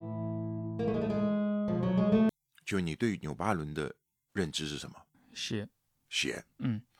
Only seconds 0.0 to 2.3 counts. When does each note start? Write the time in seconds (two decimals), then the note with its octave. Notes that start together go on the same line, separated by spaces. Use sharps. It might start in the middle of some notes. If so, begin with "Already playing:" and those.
Already playing: A2 E3 E4
0.79 A#3
0.88 A3
0.94 G#3
1.01 A3
1.10 G#3
1.68 B2 F3
1.83 F#3
1.97 G#3
2.12 A3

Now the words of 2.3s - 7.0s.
就你对纽巴伦的认知是什么？鞋，鞋，嗯，